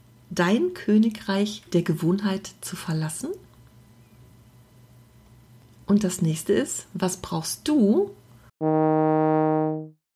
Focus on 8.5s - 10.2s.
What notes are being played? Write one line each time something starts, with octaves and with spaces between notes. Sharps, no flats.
D#3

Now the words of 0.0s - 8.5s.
dein Königreich der Gewohnheit zu verlassen? Und das nächste ist, was brauchst du,